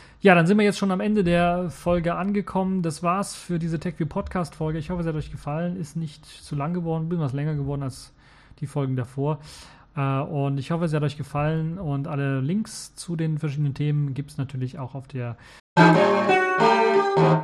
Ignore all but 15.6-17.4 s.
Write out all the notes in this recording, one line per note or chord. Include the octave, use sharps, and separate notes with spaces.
E3 D#4 G#4
A2 G3 C#5
F#4
G3 A3 G4
G4
D#2 G#2